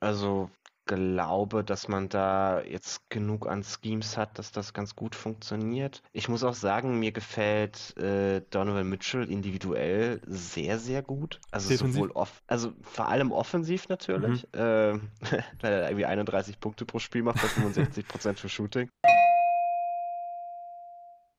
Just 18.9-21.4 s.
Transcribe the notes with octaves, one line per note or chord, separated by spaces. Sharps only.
F5 D#7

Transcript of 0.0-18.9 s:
Also glaube, dass man da jetzt genug an Schemes hat, dass das ganz gut funktioniert. Ich muss auch sagen, mir gefällt äh, Donovan Mitchell individuell sehr, sehr gut. Also Defensiv? sowohl off, also vor allem offensiv natürlich, mhm. äh, weil er irgendwie 31 Punkte pro Spiel macht bei 65 Prozent für Shooting.